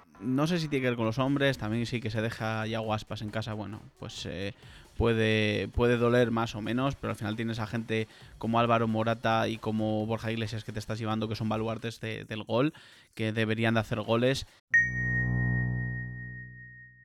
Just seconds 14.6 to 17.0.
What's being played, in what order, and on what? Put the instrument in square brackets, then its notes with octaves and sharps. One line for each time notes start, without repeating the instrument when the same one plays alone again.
[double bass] B1 [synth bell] A#6